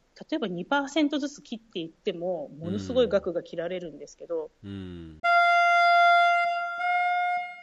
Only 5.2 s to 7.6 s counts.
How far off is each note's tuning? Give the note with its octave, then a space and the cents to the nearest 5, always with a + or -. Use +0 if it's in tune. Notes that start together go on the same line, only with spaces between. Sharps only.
F5 -10
F5 +35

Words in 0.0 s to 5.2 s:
例えば2%ずつ切っていっても、ものすごい額が切られるんですけど、うん。